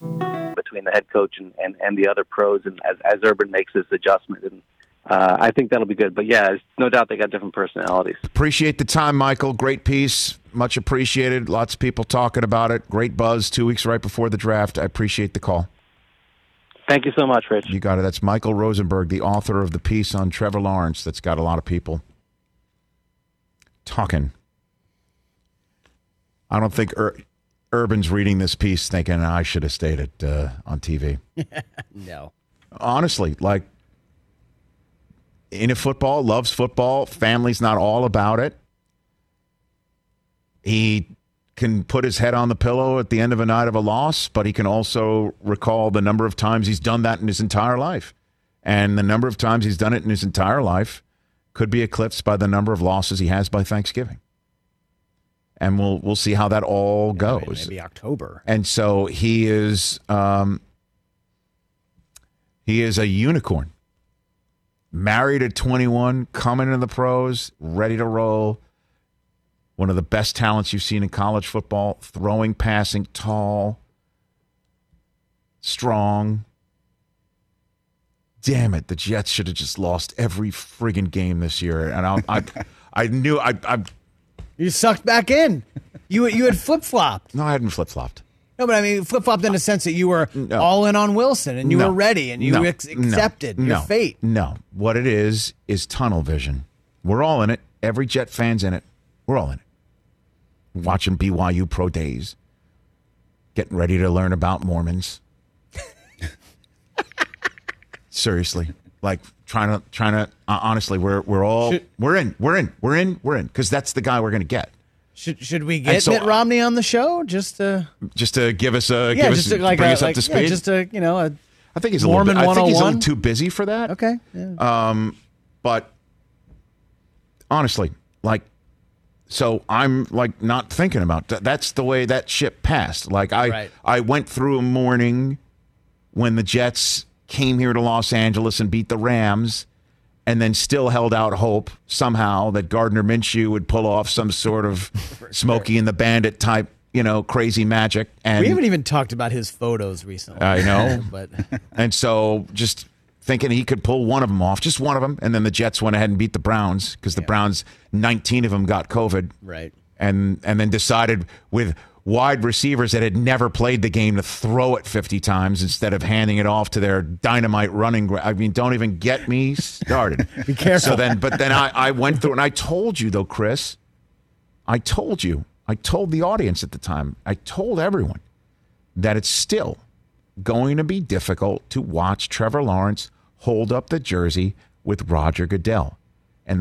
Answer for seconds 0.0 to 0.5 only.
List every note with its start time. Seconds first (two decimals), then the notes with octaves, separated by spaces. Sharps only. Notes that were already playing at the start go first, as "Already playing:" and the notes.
Already playing: D2 C3 E3
0.21 F#4
0.34 E4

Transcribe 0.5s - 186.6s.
between the head coach and and, and the other pros, and as as Urban makes this adjustment and. Uh, I think that'll be good, but yeah, it's no doubt they got different personalities. Appreciate the time, Michael. Great piece. Much appreciated. Lots of people talking about it. Great buzz two weeks right before the draft. I appreciate the call. Thank you so much, Rich. You got it. That's Michael Rosenberg, the author of the piece on Trevor Lawrence that's got a lot of people talking. I don't think Ur- Urban's reading this piece thinking I should have stayed at, uh, on TV. No. Honestly, like into football, loves football, family's not all about it. He can put his head on the pillow at the end of a night of a loss, but he can also recall the number of times he's done that in his entire life. And the number of times he's done it in his entire life could be eclipsed by the number of losses he has by Thanksgiving. And we'll we'll see how that all goes. Maybe October. And so he is um, he is a unicorn. Married at 21, coming into the pros, ready to roll. One of the best talents you've seen in college football, throwing, passing, tall, strong. Damn it, the Jets should have just lost every friggin' game this year. And I I, I knew I, I You sucked back in. You you had flip flopped. no, I hadn't flip flopped. No, but I mean flip flopped in the sense that you were all in on Wilson and you No. were ready and you No. ex- No. accepted your no. fate. No. What it is is tunnel vision. We're all in it. Every Jet fan's in it. We're all in it. Watching BYU pro days. Getting ready to learn about Mormons. Seriously. Like trying to trying to uh, honestly we're we're all Should- we're in. We're in. We're in. We're in cuz that's the guy we're going to get. Should should we get so- Mitt Romney on the show just to Just to give us a yeah give just us, to, like bring a, us up like, to yeah, speed. just to you know a, I think he's a Mormon little bit, I think he's a little too busy for that. okay yeah. Um, but honestly, like, so I'm like not thinking about that. That's the way that ship passed. Like I, Right. I went through a mourning when the Jets came here to Los Angeles and beat the Rams, and then still held out hope somehow that Gardner Minshew would pull off some sort of Smokey and the Bandit type, you know, crazy magic. And we haven't even talked about his photos recently. I know. but and so just thinking he could pull one of them off, just one of them. And then the Jets went ahead and beat the Browns because the Browns, 19 of them got COVID. right. And, and then decided with wide receivers that had never played the game to throw it 50 times instead of handing it off to their dynamite running. I mean, don't even get me started. Be careful. So then, but then I, I went through and I told you though, Chris, I told you, I told the audience at the time, I told everyone that it's still going to be difficult to watch Trevor Lawrence hold up the jersey with Roger Goodell. And